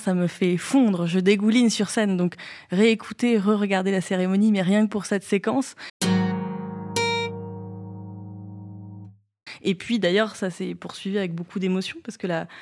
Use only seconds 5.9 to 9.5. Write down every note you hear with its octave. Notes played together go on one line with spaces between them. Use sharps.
G#2 D#3 F#3 F#4
A#4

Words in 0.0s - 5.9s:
ça me fait fondre. Je dégouline sur scène. Donc, réécouter, re-regarder la cérémonie, mais rien que pour cette séquence.